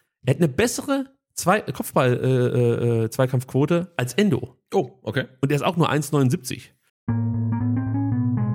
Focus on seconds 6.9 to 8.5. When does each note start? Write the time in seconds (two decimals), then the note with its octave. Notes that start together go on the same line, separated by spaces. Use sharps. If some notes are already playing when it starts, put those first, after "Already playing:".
7.08 A2 A#3
7.34 A2
7.52 A#3
7.60 A2 B3
7.76 C4
7.86 A2
7.94 C#4
8.12 B2 B3
8.37 B2 G#3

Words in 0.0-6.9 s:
er hat eine bessere Zwei, Kopfball äh, äh, Zweikampfquote als Endo. Oh, okay. Und er ist auch nur 1,79.